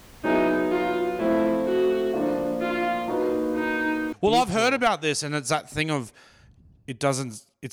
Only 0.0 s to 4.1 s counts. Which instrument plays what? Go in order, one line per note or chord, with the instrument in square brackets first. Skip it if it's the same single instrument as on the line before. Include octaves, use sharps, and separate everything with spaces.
[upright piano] F#3 B3 E4 G#4 [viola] D#4
[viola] F4
[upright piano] F3 A3 C4 [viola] E4
[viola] F#4
[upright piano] F3 A#3 D4 F4
[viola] F4
[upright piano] A#3 D#4 F#4 B4
[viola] D#4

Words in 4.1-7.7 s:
Well, I've heard about this, and it's that thing of it doesn't. It